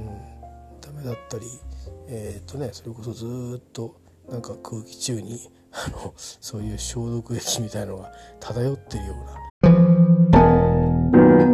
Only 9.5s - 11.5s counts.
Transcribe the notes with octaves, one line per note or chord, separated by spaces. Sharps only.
E3 F3
E1 B3 A#4 G#5 A5
F#2 A#2 D#3 B3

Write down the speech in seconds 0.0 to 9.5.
ダメだったりえっ、とねそれこそずっとなんか空気中にあのそういう消毒液みたいのが漂ってるよ